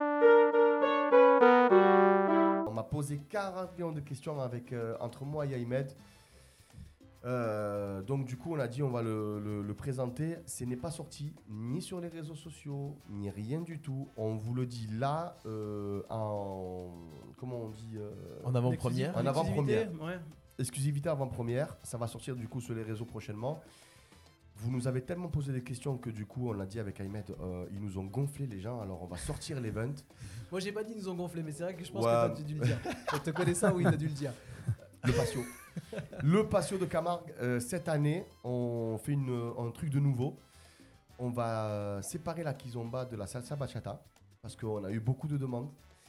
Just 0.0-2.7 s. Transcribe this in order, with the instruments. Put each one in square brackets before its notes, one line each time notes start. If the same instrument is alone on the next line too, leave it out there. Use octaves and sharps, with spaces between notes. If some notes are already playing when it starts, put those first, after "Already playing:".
Already playing: [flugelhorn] D4
[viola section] A#4
[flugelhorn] D4 [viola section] A#4
[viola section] C#5
[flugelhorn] C#4 [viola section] B4
[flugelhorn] B3 [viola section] A#4
[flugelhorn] G3 [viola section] F#4
[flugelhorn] G3 [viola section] E4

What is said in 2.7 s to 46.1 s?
On m'a posé 40 millions de questions avec, euh, entre moi et Ahmed. Euh, donc du coup, on a dit on va le, le- le présenter. Ce n'est pas sorti ni sur les réseaux sociaux, ni rien du tout. On vous le dit là euh, en comment on dit euh, En avant-première. En avant-première. Ouais. exclusivité avant-première. Ça va sortir du coup sur les réseaux prochainement. Vous nous avez tellement posé des questions que du coup, on l'a dit avec Ahmed, euh, ils nous ont gonflé les gens. Alors on va sortir l'event. Moi j'ai pas dit qu'ils nous ont gonflé, mais c'est vrai que je pense Ouais. que t'as dû le dire. Je te connais ça, oui, t'as dû le dire. Le patio. le patio de Camargue, euh, cette année, on fait une- un truc de nouveau. On va séparer la kizomba de la salsa bachata parce qu'on a eu beaucoup de demandes.